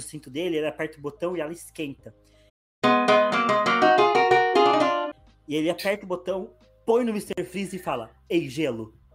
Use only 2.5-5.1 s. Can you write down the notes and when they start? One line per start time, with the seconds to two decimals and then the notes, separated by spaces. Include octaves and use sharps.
2.83 G#3 B3
3.08 G#3 B3
3.32 F#3 A#3
3.49 G#3
3.66 F#3 A#3
3.82 D#4 F#4
3.98 F4 G#4
4.15 F#4 A#4
4.31 F#4 A#4
4.55 F4 G#4
4.65 D4
4.73 D#4
4.80 D4 F4